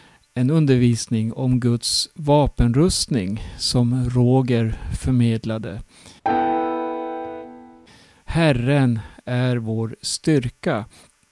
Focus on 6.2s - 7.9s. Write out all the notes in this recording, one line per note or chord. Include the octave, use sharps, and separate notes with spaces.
B3 E4 A4 G5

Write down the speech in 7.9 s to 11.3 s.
Herren är vår styrka.